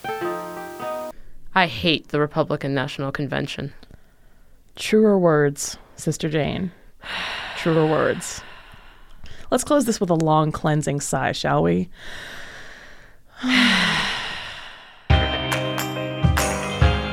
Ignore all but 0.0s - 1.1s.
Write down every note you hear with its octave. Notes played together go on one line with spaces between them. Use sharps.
A4 G5
F3 D#4
G4
B3 D#4